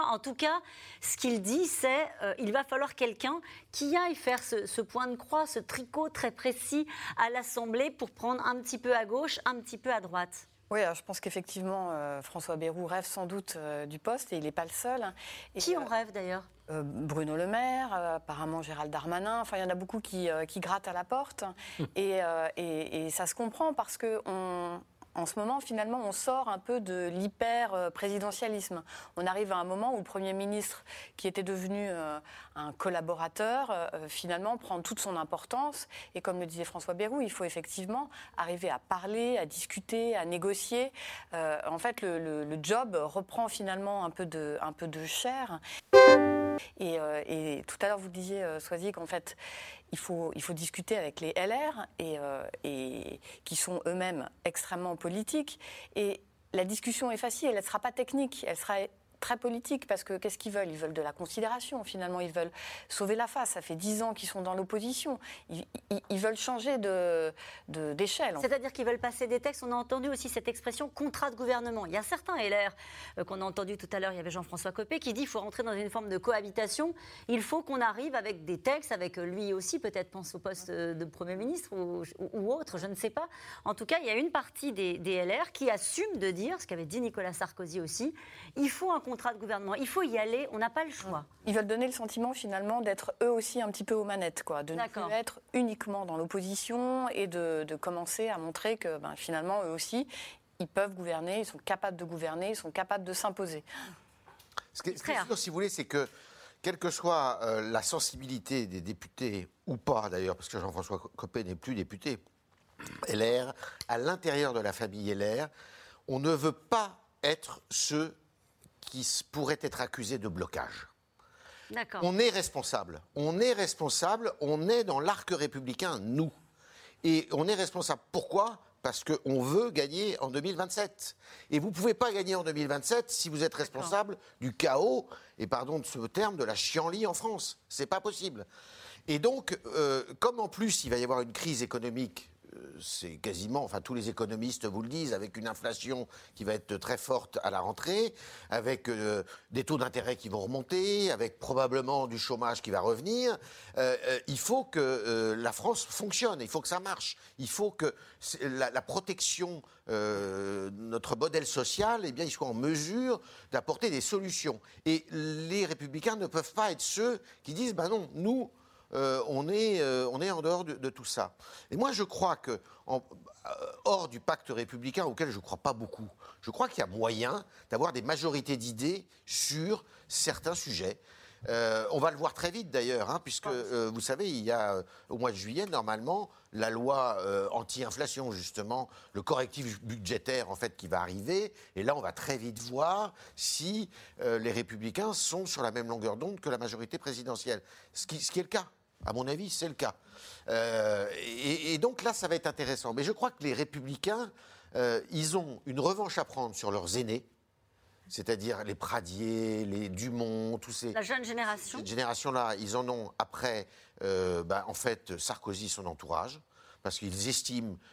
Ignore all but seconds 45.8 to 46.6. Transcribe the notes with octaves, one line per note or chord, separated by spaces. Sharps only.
G4 C5
D4